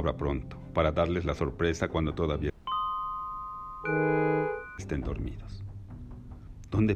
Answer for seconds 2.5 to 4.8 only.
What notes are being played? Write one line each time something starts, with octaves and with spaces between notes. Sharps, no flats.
C6 D#6
D#3 G#4 A4 B4 F#6 D7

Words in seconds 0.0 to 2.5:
abra pronto, para darles la sorpresa cuando todavía